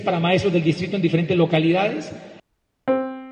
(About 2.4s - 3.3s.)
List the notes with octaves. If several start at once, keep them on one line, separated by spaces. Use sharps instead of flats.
C4